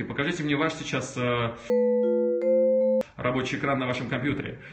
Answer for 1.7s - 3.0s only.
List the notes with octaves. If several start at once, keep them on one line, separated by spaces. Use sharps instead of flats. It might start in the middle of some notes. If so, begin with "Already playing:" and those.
Already playing: A3 B4
F4
A3 C5
A3